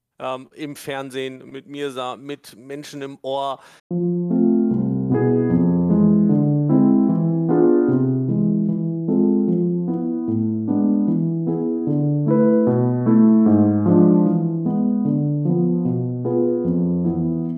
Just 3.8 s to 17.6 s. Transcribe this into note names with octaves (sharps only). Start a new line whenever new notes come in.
F3
A3 C4 F4
C2
B2 B3 E4 G#4
F2
E3 G#3
D3
G#3 C4 E4
E3
B3 D4 F4 G#4
C3
E3 G#3
E3
G#3 C4 F4 A4
F3
B3 E4
A2
G#3 B3 D4
E3
B3 E4 G#4
D3
A3 E4 B4
B2
A3 E4
G#2
F3 G#3 D4
E3
G#3 B3
D3
F3 B3
B2
B3 F4 G#4 B4
F2
E3 B3 E4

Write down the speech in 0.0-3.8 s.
Ähm, im Fernsehen mit mir sah, mit Menschen im Ohr.